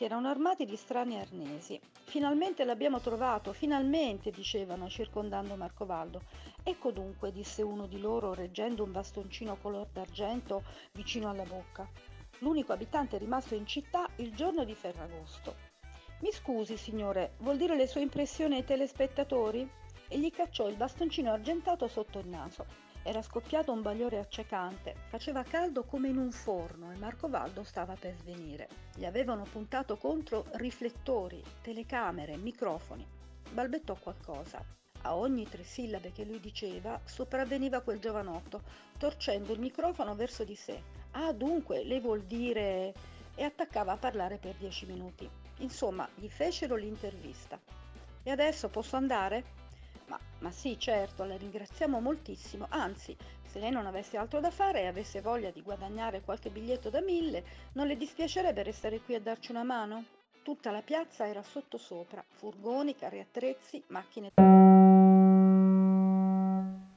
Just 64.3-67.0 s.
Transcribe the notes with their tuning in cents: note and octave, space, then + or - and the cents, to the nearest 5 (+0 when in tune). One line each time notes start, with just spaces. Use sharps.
F#3 +45